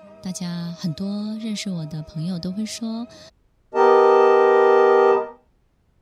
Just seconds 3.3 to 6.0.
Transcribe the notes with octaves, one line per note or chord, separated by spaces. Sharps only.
B3 G4 A#4 D#5 A5